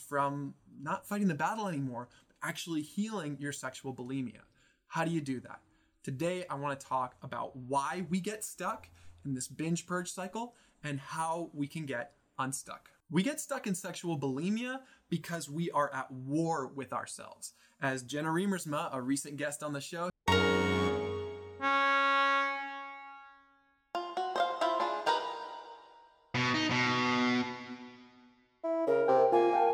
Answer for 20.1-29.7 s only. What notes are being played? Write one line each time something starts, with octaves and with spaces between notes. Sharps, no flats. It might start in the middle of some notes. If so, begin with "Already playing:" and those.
G#1 F#2 G#4 A#4 A#5 C#6
C#4
F4
F#4
C5 D#5 F5
E4 F4 C5 E5
D4 F4 G#4
D#4 G4 A#4 B4 A#5
B2
D#4
B2
E4
C#3 A#4
C3 G5
A#3 F4 G#5
F5 G5 A5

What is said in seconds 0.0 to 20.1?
from not fighting the battle anymore, but actually healing your sexual bulimia. How do you do that? Today, I want to talk about why we get stuck in this binge purge cycle and how we can get unstuck. We get stuck in sexual bulimia because we are at war with ourselves. As Jenna Riemersma, a recent guest on the show,